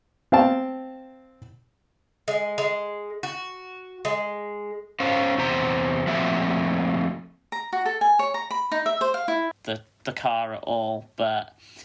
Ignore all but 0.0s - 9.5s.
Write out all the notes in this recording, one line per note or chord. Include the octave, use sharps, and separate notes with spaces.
C4 F5 G5 A5
G#3
G#3
F#4
G#3
C#4 C5 F5
E2 C3 C5 A#5
F3 A3 A#3 C4 F#4 E5
A#5
F#4
A4
G#5
C#5
A#5
B5
D#4
E5
C5
F5
E4